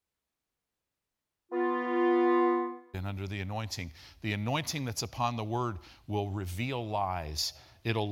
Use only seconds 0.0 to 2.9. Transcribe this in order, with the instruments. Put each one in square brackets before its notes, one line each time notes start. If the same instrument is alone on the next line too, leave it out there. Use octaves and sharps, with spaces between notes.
[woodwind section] B3 F4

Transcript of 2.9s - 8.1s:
and under the anointing, the anointing that's upon the word will reveal lies. It'll